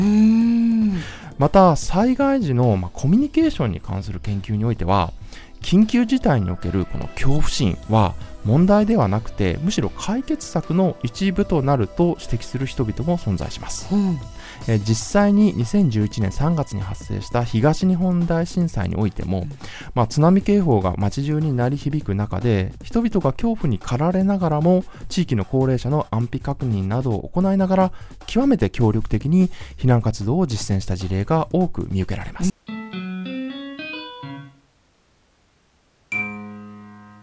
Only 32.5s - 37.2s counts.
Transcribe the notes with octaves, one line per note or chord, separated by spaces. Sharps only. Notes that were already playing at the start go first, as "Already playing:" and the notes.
A3
F#3
C4
C#4
D#4
B4
C#3
G#2 D7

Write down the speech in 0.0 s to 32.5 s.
んまた災害時の、まあ、コミュニケーションに関する研究においては緊急事態におけるこの恐怖心は問題ではなくてむしろ解決策の一部となると指摘する人々も存在します。うん えー実際に2011年3月に発生した東日本大震災においても、まあ、津波警報が街中に鳴り響く中で人々が恐怖に駆られながらも地域の高齢者の安否確認などを行いながら極めて協力的に避難活動を実践した事例が多く見受けられます。